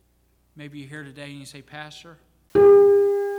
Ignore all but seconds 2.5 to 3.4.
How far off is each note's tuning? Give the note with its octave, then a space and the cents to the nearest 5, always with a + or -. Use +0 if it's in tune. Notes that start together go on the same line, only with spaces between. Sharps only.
G4 +45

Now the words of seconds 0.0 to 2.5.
Maybe you're here today and you say, Pastor,